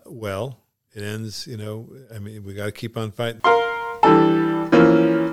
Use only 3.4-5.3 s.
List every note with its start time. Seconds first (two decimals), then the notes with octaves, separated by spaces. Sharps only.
3.44 A#4 F5 C6
4.03 E3 G3 D4 A4
4.72 E3 F3 A#3 C#4